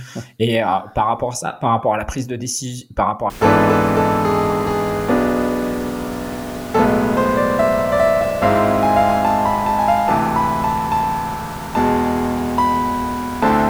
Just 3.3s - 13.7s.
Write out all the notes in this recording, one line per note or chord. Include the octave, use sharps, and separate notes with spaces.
G#1 G#2 E3 B3 D4 A4
A4
A4
G#4
G#4
B1 B2 B3 D4
B1 A2 G#3 B3 A4
C5
D5
E5
D5
E5
E5
G#1 G#2 G#3 C4 E4 F5
G#5
F5
G#5
A5
B5
A5
G#5
F5
D2 C3 E3 A5
B5
A5
A5
E2 B2 G#3 A5
B5
D2 D3 A3 C4 E4 A5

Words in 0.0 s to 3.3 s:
et euh, par rapport à ça, par rapport à la prise de décision, par rapport